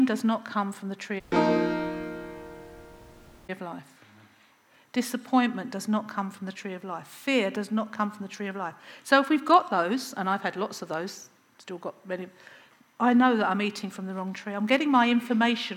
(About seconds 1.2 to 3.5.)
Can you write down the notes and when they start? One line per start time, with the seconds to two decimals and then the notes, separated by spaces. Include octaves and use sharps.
1.32 F3 A#3 D#4